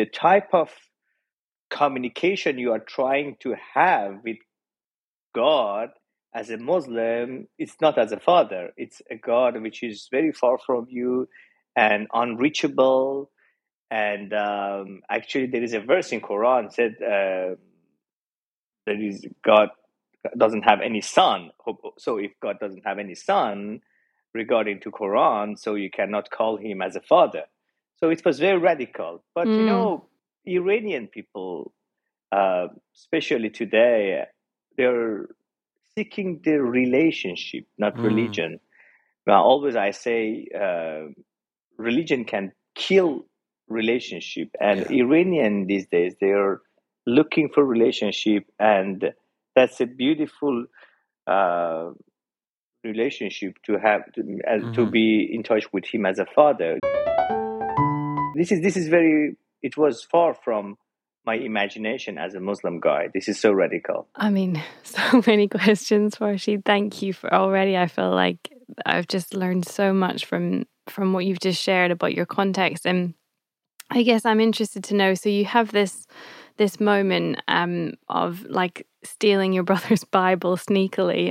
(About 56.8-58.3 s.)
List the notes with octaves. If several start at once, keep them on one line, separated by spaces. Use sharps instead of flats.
C#5
D5
E5
F#5
A3 G5
G5
A5
D3 B5
B5